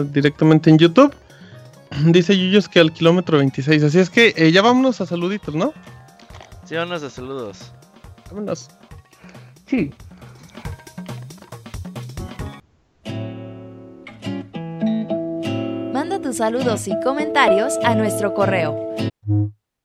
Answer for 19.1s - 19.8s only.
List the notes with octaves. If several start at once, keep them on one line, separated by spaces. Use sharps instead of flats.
G#2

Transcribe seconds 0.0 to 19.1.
directamente en YouTube. Dice Yuyos que al kilómetro 26. Así es que eh, ya vámonos a saluditos, ¿no? Sí, vámonos a saludos. Vámonos. Sí. Tus saludos y comentarios a nuestro correo